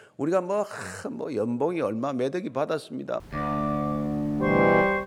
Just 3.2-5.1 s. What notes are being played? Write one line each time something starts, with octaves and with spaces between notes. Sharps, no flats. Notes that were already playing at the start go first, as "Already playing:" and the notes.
D2 D6
B2 E3 G3 C5 C6 C#6